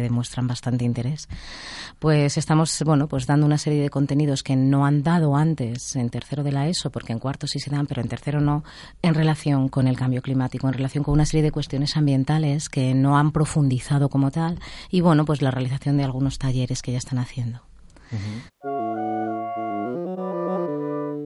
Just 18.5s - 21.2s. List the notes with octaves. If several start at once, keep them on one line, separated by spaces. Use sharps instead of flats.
C#3 C#5 F5
A2
D5 F#5
C#5 F5
A2
G#2
B2
F3
F#3
F#3 B4 D5
F3
F#3
F3
D3
B4 D5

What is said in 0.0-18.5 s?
demuestran bastante interés pues estamos, bueno, pues dando una serie de contenidos que no han dado antes en tercero de la ESO, porque en cuarto sí se dan, pero en tercero no, en relación con el cambio climático, en relación con una serie de cuestiones ambientales que no han profundizado como tal, y bueno, pues la realización de algunos talleres que ya están haciendo.